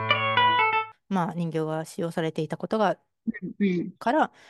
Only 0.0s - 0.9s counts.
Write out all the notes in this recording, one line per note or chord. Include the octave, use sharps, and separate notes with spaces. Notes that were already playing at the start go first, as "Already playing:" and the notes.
Already playing: A2
D5
C#5
B4
A4
A4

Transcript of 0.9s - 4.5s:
まあ、人形が使用されていたことがうん。から、